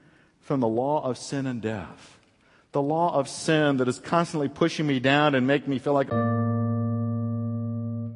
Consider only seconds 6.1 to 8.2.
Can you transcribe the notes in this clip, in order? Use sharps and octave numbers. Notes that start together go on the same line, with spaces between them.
A2 A#3 D5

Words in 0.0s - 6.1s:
from the law of sin and death. The law of sin that is constantly pushing me down and making me feel like